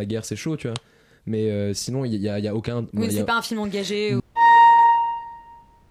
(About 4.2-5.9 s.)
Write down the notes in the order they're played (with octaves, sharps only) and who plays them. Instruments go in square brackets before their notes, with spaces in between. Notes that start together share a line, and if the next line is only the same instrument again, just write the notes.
[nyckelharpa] A#5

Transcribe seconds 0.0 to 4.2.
guerre, c'est chaud, tu vois. Mais euh, sinon, il y, a- il y a aucun. Oui, y a- c'est pas un film engagé ou...